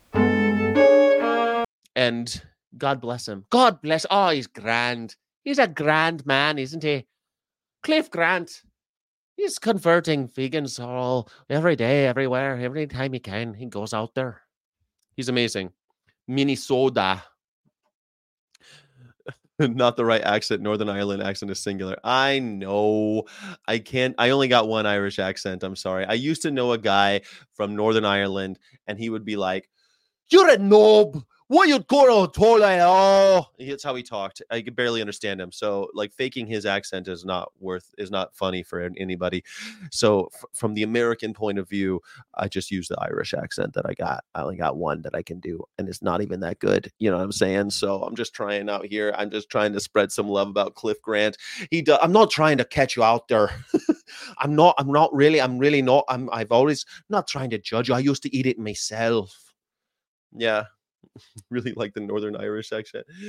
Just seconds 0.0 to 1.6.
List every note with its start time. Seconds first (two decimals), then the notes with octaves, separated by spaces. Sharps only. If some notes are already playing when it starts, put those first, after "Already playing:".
0.14 G2 G#3 B3 A4
0.75 D4 G#4 C#5
1.20 A#3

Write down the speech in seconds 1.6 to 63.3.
And God bless him. God bless. Oh, he's grand. He's a grand man, isn't he? Cliff Grant. He's converting vegans all every day, everywhere, every time he can. He goes out there. He's amazing. Minnesota. Not the right accent. Northern Ireland accent is singular. I know. I can't. I only got one Irish accent. I'm sorry. I used to know a guy from Northern Ireland, and he would be like, "You're a knob. What you going to toilet? Oh, that's how he talked. I could barely understand him. So, like, faking his accent is not worth is not funny for anybody. So, f- from the American point of view, I just use the Irish accent that I got. I only got one that I can do, and it's not even that good. You know what I'm saying? So I'm just trying out here. I'm just trying to spread some love about Cliff Grant. He does. I'm not trying to catch you out there. I'm not. I'm not really. I'm really not. I'm. I've always not trying to judge you. I used to eat it myself. Yeah. Really like the Northern Irish accent.